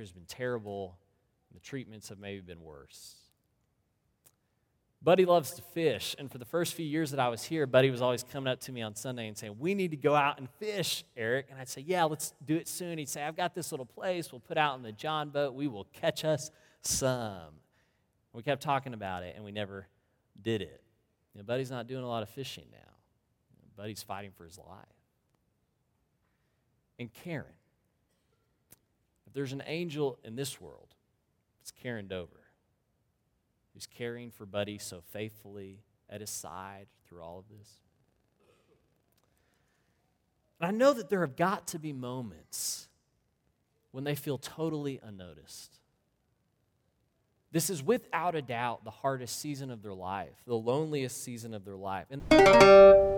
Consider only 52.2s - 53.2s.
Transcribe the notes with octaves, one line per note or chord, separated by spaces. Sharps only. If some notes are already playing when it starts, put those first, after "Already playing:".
D#4
G4
G3
A#3
G3